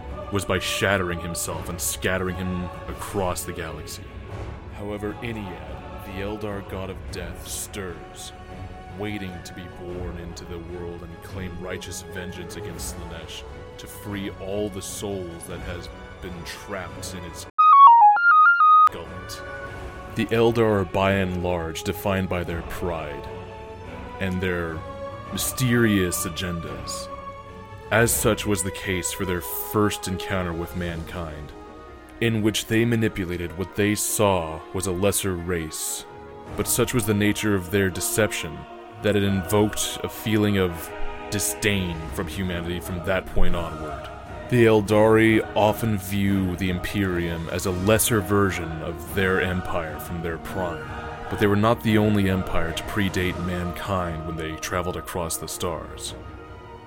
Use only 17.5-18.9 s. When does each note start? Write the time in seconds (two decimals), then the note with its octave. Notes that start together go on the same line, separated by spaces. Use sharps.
17.58 D#6
17.73 C#6
17.87 A#5
18.01 G#5
18.16 F6
18.31 D#6
18.46 F6
18.60 D#6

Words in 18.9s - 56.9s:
gullet. The Eldar are by and large defined by their pride and their mysterious agendas. As such was the case for their first encounter with mankind, in which they manipulated what they saw was a lesser race. But such was the nature of their deception that it invoked a feeling of disdain from humanity from that point onward. The Eldari often view the Imperium as a lesser version of their empire from their prime, but they were not the only empire to predate mankind when they traveled across the stars.